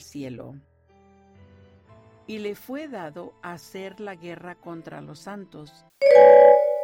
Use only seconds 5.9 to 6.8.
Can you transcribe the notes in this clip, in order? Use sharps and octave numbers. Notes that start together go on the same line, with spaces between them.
B4 C#5 D5 G#5